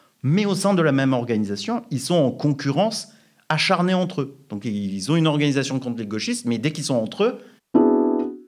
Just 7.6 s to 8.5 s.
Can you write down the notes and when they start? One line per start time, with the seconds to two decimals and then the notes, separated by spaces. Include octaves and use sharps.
7.74 B3 C4 D4 E4 F#4 G#4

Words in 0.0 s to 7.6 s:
Mais au sein de la même organisation, ils sont en concurrence acharnés entre eux. Donc ils ont une organisation contre les gauchistes, mais dès qu'ils sont entre eux,